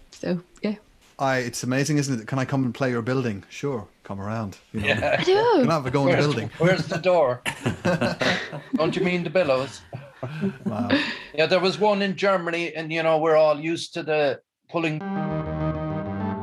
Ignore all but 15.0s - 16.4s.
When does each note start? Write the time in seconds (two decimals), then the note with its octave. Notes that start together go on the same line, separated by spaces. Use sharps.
15.01 G3
15.16 D#3
15.31 D#2
15.46 D#2
15.60 D#3
15.75 D#3
15.90 G2
16.06 G2
16.20 A3